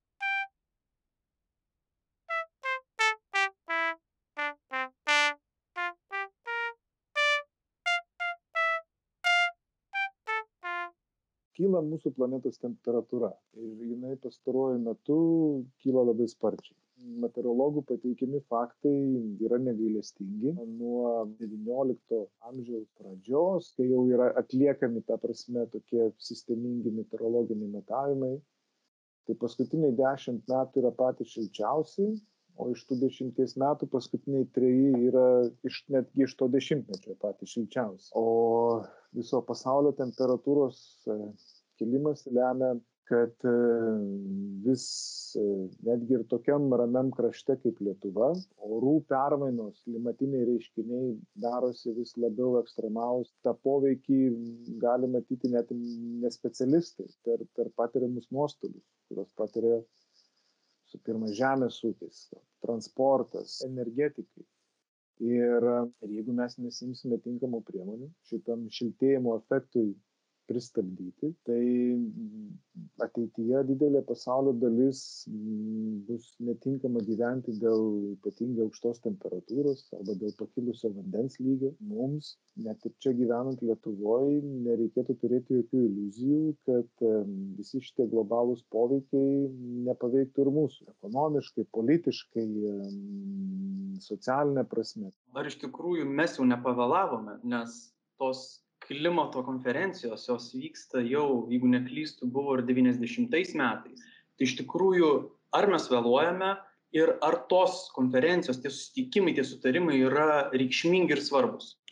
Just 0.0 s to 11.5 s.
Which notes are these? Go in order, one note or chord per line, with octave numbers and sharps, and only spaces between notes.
G5
E5
C5
A4
G4
E4
D4
C4
D4
F4
G4
A#4
D5
F5
F5
E5
F5
G5
A4
F4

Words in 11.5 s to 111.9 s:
Kyla mūsų planetos temperatūra ir jinai pastaruoju metu kyla labai sparčiai meteorologų pateikiami faktai yra negailestingi. Nuo XIX amžiaus pradžios, kai jau yra atliekami, ta prasme, tokie sistemingi meteorologiniai matavimai, tai paskutiniai dešimt metų yra patys šilčiausi, o iš tų dešimties metų paskutiniai treji yra iš, netgi iš to dešimtmečio patys šilčiausi. O viso pasaulio temperatūros e, kilimas lemia kad e, vis e, netgi ir tokiam ramiam krašte kaip Lietuva, orų permainos, klimatiniai reiškiniai darosi vis labiau ekstremalus. Ta poveikį gali matyti net nespecialistai per, per patiriamus nuostolius, kurios patiria su pirma žemės ūkis, transportas, energetikai. Ir, ir jeigu mes nesimsime tinkamų priemonių šitam šiltėjimo efektui pristabdyti tai ateityje didelė pasaulio dalis bus netinkama gyventi dėl ypatingai aukštos temperatūros arba dėl pakilusio vandens lygio. Mums net ir čia gyvenant lietuvoj nereikėtų turėti jokių iliuzijų kad visi šitie globalūs poveikiai nepaveiktų ir mūsų ekonomiškai politiškai socialine prasme. Ar iš tikrųjų mes jau nepavėlavome nes tos klimato konferencijos, jos vyksta jau, jeigu neklystu, buvo ir 90 metais. Tai iš tikrųjų, ar mes vėluojame ir ar tos konferencijos, tie susitikimai, tie sutarimai yra reikšmingi ir svarbus?